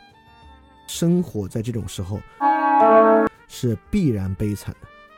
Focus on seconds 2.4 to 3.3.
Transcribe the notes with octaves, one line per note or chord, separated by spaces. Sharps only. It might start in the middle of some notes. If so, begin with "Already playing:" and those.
Already playing: C#4 D#4
A3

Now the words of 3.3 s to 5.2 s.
是必然悲惨的，